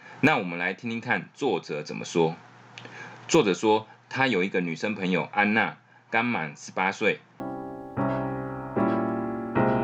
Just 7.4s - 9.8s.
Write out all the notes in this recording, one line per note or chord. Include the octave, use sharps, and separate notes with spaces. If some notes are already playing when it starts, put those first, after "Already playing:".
Already playing: C3 G3 C#4 E4
C2 C3 G3 C#4
A#2 G3 C#4 E4
C2 A#2 G#3 C4